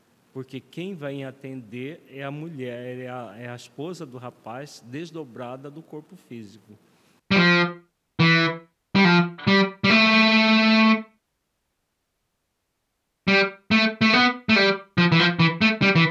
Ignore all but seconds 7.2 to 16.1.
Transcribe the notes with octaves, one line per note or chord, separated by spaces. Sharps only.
G3
F3
E3
G3
F3
G3
G3
A3
G3
A3
A3
B3
A3
G3
F3
E3
F3
E3
A3
G3
E3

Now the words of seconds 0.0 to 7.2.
porque quem vai atender é a mulher, é a, é a esposa do rapaz desdobrada do corpo físico.